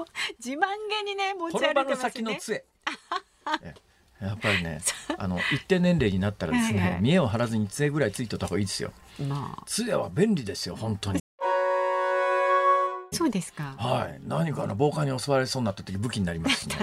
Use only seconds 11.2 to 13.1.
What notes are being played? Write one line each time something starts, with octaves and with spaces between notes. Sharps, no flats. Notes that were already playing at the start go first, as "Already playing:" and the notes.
F#4 B4 C#5 A#5
C#6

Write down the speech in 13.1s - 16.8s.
そうですか。はい。何かの暴漢に襲われそうになった時武器になりますね。